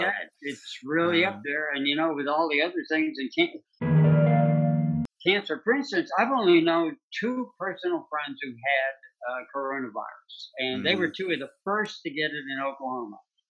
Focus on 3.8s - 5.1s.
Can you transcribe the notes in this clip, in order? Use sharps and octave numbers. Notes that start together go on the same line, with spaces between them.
F2 D#3 A#3 G#4 B4
B4
A#4 D5
D5 F5